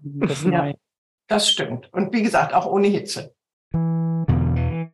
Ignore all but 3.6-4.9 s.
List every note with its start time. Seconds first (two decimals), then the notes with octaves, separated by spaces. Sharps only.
3.74 E3
4.28 E2 B2 D3
4.56 E3